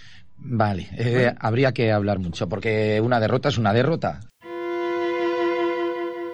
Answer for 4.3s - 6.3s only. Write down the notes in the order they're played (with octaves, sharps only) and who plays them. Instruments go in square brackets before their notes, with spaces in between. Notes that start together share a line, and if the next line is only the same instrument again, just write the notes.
[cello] F4 B4